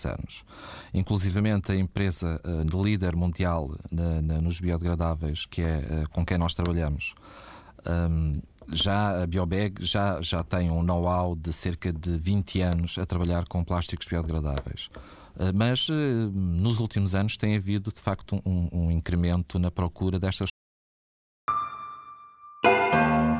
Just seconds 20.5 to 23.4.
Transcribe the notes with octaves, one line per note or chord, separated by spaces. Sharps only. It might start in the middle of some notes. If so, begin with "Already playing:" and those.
D6
G4 B4 F5 A5
D#2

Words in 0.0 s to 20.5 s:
anos. Inclusivamente a empresa uh, líder mundial na, na, nos biodegradáveis, que é uh, com quem nós trabalhamos, um, já a Biobag já, já tem um know-how de cerca de 20 anos a trabalhar com plásticos biodegradáveis. Uh, mas nos últimos anos tem havido de facto um, um incremento na procura destas